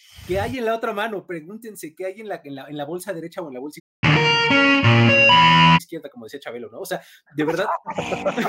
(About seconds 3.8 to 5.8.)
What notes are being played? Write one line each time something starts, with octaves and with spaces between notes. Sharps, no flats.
D#2 D3
A#4
C#4
A#2
C#5
E2 B5